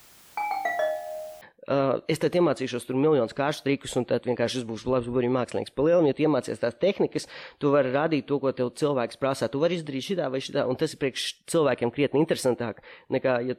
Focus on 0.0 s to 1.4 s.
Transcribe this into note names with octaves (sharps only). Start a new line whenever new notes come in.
G#5
G5
F5
D#5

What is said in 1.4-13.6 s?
Uh, es tad iemācīšos tur miljonus kāršu trikus, un tad vienkārši es būšu labs burbuļu mākslinieks. Palielinot, ja tu iemācies tās tehnikas, tu vari radīt to, ko tev cilvēks prasa. Tu vari izdarīt šitā vai šitā, un tas ir priekš cilvēkiem krietni interesantāk, nekā ja